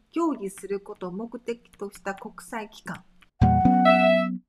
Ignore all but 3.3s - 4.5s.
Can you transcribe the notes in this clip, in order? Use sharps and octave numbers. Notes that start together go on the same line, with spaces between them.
E2 A#2 G3 F#5
F#3 B3 C#4
E5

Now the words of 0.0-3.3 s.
協議することを目的とした国際機関っ